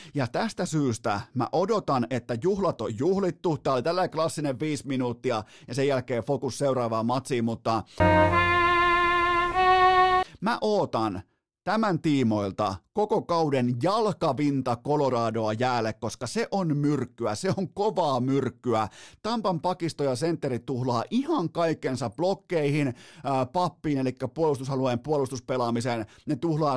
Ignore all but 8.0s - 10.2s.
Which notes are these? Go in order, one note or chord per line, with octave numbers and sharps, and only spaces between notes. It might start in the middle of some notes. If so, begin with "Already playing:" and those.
Already playing: F#2 F3 D#4
F4
F#4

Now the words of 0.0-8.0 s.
ja tästä syystä mä odotan, että juhlat on juhlittu. Tämä oli tällainen klassinen viisi minuuttia ja sen jälkeen fokus seuraavaan matsiin, mutta